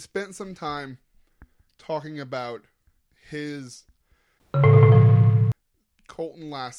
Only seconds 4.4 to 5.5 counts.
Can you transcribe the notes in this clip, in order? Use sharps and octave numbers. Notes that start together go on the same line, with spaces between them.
C#3
A2
B2
A2
F3